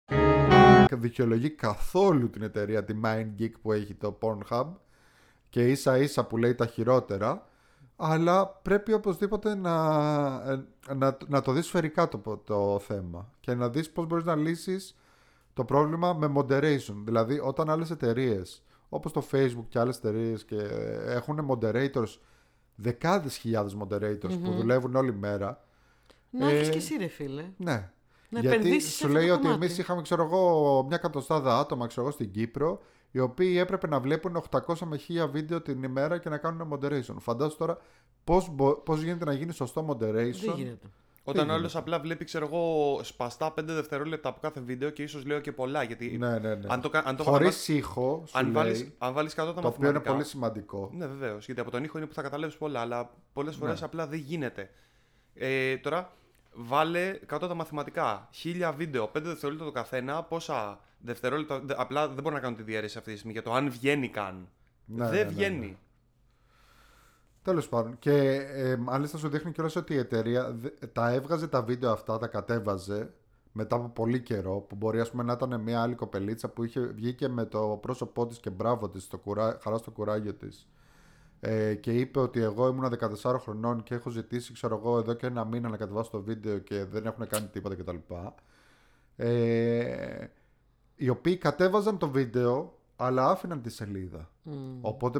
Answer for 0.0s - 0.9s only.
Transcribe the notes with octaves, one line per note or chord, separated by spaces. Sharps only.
D2 C#3 D#4 G#4
C2 G#3 C4 F#4